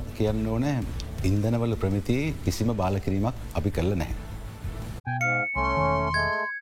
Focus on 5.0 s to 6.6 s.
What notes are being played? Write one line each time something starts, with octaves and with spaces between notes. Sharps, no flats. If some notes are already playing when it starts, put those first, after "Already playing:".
B2 G5 G#5
G#2 F5 C#7
C2 A3 C#4 C6
E1 D#3
G#3 A3 G#6